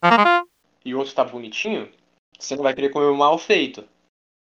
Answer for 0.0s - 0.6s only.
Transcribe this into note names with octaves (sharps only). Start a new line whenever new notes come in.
F3
A#3
G#3
F4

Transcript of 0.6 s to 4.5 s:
e o outro tá bonitinho, você não vai querer comer o mal feito.